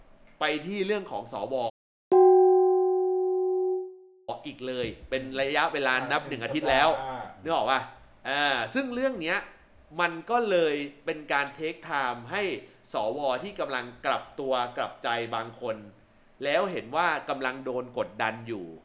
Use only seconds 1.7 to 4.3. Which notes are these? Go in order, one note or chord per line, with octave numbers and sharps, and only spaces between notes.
F#4 G5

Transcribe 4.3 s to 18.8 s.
อีกเลย เป็นระยะเวลานับหนึ่งอาทิตย์แล้วนึกออกป่ะอ่าซึ่งเรื่องเนี้ยมันก็เลยเป็นการเทคไทม์ให้สวที่กำลังกลับตัวกลับใจบางคนแล้วเห็นว่ากำลังโดนกดดันอยู่